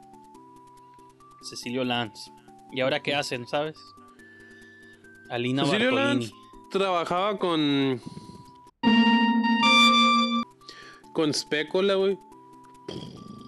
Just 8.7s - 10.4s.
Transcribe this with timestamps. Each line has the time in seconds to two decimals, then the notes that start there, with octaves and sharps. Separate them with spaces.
8.83 A3 A#3 C4 A#5
9.43 A#5
9.63 A#3 C5 D6